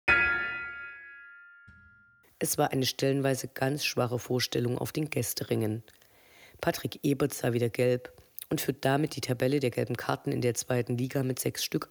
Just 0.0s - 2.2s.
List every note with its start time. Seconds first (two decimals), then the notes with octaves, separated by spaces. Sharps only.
0.08 F6 G#6 A6 B6 C#7 D#7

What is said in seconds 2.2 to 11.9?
Es war eine stellenweise ganz schwache Vorstellung auf den Gästeringen. Patrick Ebert sah wieder gelb, und führt damit die Tabelle der gelben Karten in der zweiten Liga mit sechs Stück